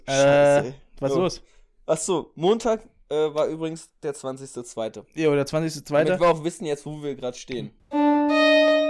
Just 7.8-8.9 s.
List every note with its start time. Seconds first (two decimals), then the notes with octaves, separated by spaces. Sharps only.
7.93 D4
8.31 D#5